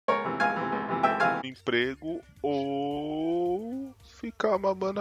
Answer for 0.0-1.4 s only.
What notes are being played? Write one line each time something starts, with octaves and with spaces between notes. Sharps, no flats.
C#2 A#4 C#5
C3 E3
C#2 F5 G#5
C3 E3
C#2
C3 E3
C#2 E5 G5
C3 E3 F5 G#5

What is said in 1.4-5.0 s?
emprego ou ficar mamando